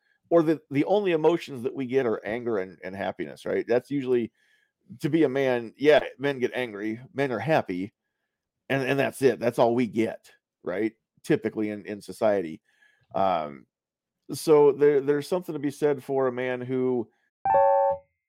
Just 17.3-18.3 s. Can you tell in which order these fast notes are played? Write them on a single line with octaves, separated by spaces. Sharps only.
G5 A5 C#5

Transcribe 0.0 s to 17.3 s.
or that the only emotions that we get are anger and, and happiness, right? That's usually to be a man, yeah, men get angry, men are happy, and, and that's it. That's all we get. right? Typically in in society. Um, so there there's something to be said for a man who